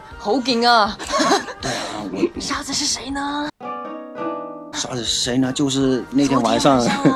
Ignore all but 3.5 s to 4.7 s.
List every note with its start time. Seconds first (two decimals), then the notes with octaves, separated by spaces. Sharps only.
3.60 B3 C#4 D5
3.85 D#4 C#5
4.15 E3 D4 D#4 B4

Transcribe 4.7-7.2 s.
沙子是谁呢？就是那天晚上，